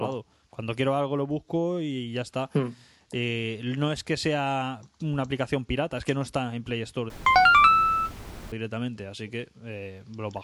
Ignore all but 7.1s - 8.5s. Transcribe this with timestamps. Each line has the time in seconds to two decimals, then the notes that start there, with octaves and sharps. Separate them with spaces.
7.26 C6
7.36 F#5
7.45 F6
7.55 D6
7.64 E6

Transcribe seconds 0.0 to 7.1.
instalado. Cuando quiero algo lo busco y ya está. Hmm. Eh, no es que sea una aplicación pirata, es que no está en Play Store